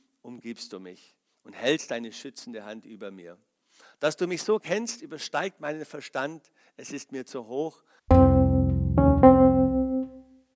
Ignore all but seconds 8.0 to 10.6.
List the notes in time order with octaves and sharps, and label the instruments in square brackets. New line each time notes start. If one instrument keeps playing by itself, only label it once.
[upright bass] C2 F2 [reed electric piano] C4
[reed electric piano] D#2 C#4
C4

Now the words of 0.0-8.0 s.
umgibst du mich und hältst deine schützende Hand über mir. Dass du mich so kennst, übersteigt meinen Verstand. Es ist mir zu hoch.